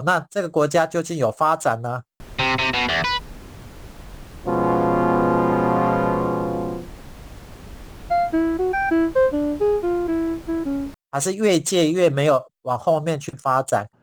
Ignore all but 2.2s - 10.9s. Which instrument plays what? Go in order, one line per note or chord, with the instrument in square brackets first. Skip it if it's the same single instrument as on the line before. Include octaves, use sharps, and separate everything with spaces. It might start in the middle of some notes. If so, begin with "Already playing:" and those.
[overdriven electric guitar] C3
C3
B2
E2
B4
[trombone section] B2 F3 G#3 B3 C#4 F4
[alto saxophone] F5
E4
F#4
G5
E4
C5
D4
G#4
F4
E4
E4
C#4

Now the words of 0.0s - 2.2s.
那这个国家究竟有发展呢，